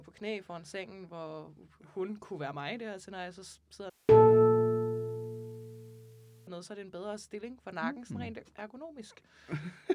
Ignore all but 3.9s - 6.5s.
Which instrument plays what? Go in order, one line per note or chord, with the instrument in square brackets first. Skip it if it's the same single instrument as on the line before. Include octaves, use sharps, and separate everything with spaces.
[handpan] A#2 A4